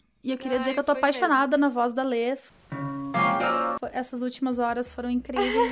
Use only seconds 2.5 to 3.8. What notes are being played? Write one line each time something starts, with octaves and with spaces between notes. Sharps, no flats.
C#3
C3 F3 G#3 A#3 C#4 F5 G5
F4 F#4 C5 D5 A#5 E6